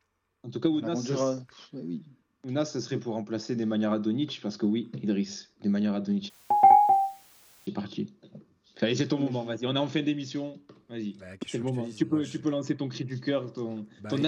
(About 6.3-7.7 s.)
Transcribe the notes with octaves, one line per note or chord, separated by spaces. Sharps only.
G#5
G5
G#5
G5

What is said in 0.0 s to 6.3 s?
En tout cas, Ounas, dira- ça, serait pour remplacer des manières Adonic, parce que oui, Idriss, des manières Adonic